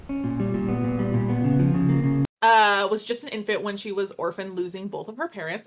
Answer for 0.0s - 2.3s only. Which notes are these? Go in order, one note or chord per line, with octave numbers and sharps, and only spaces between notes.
C#4
A#2
G3
A#2
B3
A#2
G3
A#2
B3
C#3
F3
C#3
A#3
C#3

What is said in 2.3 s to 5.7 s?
uh was just an infant when she was orphaned, losing both of her parents.